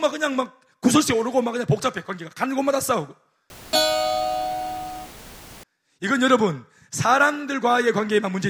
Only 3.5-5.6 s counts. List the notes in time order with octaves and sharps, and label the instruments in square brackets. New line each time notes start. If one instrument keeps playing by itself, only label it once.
[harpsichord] D#4 F#5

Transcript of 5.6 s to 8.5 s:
이건 여러분 사람들과의 관계에만 문제